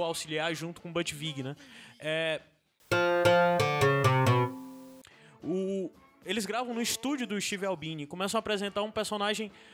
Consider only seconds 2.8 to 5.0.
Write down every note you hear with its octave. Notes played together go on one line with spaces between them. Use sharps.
F3
F3
D3
C#3
C3
B2